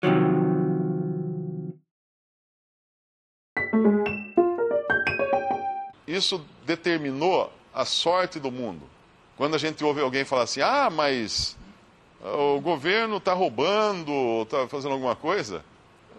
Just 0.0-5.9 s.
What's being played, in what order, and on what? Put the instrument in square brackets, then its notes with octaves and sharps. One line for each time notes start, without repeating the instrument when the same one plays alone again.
[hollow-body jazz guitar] C3 D#3 F3 F#3
[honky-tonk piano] B6
A3
G#3
E7
F4
A#4
D5
G6
D#7
C#5
G5
G5